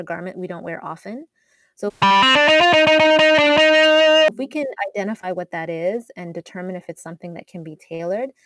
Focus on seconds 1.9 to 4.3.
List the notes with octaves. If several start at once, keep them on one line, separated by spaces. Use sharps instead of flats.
G3
C4
D4
D#4
F4
D#4
D#4
D#4
D#4
D4
D#4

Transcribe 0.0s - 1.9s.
garment we don't wear often. So